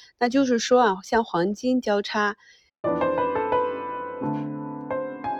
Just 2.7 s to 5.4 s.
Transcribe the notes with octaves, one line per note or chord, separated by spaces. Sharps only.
F2 E3 B3 D4 D5
C5
B4
A4
B4
D3 A3 C4
C5
G#5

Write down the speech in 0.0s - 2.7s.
那就是说啊，像黄金交叉。